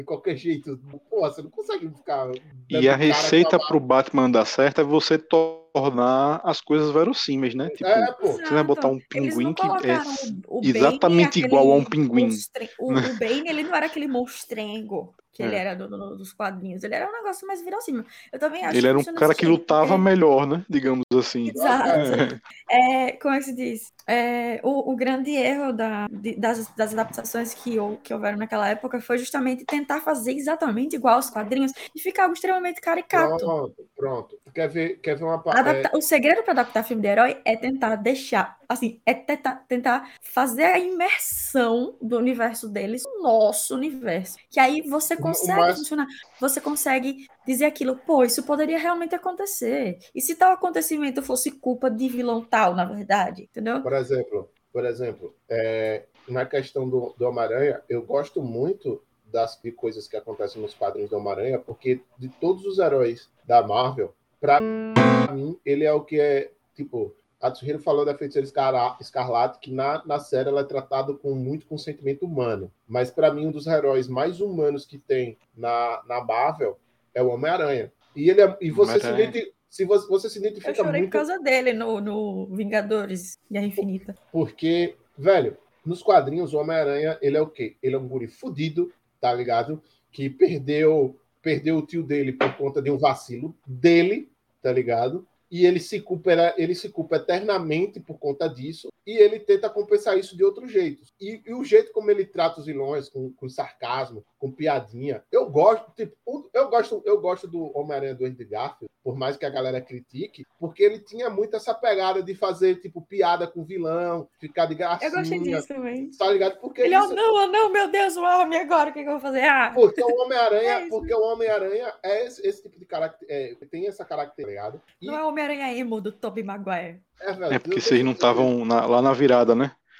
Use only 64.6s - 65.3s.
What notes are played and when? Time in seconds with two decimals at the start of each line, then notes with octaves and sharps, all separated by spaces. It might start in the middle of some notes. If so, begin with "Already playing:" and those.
Already playing: A3
64.96 B2 A3 C4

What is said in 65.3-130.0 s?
mim, ele é o que é, tipo, a Tsuhiro falou da Feiticeira Escarla- Escarlate, que na, na série ela é tratada com muito com sentimento humano. Mas pra mim, um dos heróis mais humanos que tem na, na Marvel é o Homem-Aranha. E, ele é- e você se, Homem-Aranha. identi- se você, você se Eu identifica chorei muito por causa dele no, no Vingadores Guerra Infinita. Porque, velho, nos quadrinhos, o Homem-Aranha, ele é o quê? Ele é um guri fudido, tá ligado? Que perdeu, perdeu o tio dele por conta de um vacilo dele, tá ligado? E ele se culpa, ele se culpa eternamente por conta disso, e ele tenta compensar isso de outros jeitos. E, e o jeito como ele trata os vilões, com, com sarcasmo, com piadinha, eu gosto, tipo, eu gosto, eu gosto do Homem-Aranha do Andy Garfield, por mais que a galera critique, porque ele tinha muito essa pegada de fazer, tipo, piada com o vilão, ficar de gracinha, Eu gostei disso também. tá ligado? Porque Ele, oh isso- não, oh não, meu Deus, o homem agora, o que, que eu vou fazer? Ah, porque o Homem-Aranha, É porque o Homem-Aranha é esse, esse tipo de caráter, é, tem essa característica, ligado? E, não é o Homem-Aranha emo do Tobey Maguire. é, velho, É porque vocês não estavam lá na virada, né?